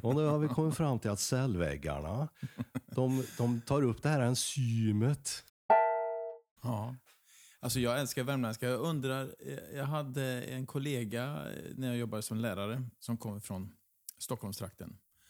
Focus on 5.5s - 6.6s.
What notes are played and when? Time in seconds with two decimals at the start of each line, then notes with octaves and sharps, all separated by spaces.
5.70 A#4 E5 G5 A5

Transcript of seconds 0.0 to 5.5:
Och nu har vi kommit fram till att cellväggarna, de, de tar upp det här enzymet.